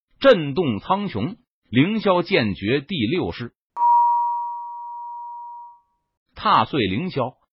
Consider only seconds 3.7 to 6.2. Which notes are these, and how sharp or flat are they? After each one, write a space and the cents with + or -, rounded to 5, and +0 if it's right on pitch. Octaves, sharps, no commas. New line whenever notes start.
A#5 +35 C#6 +35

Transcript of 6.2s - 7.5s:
踏碎凌霄。